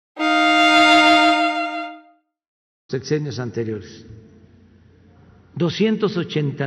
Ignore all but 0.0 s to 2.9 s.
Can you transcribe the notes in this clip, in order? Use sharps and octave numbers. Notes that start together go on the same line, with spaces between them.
D#4 F5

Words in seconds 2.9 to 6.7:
sexenios anteriores. 280